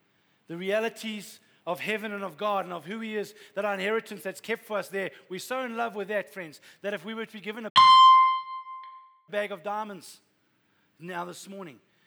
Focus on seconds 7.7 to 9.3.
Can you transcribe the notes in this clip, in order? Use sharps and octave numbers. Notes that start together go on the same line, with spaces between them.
C6